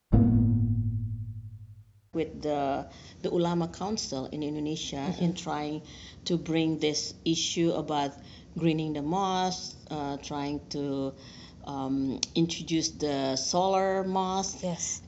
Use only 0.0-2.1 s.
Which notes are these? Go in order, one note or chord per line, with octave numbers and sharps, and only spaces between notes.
G1 A2 A#3 B3